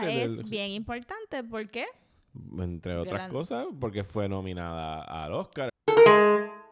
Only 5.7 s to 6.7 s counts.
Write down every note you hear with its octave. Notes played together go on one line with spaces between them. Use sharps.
A4
A#4
G#3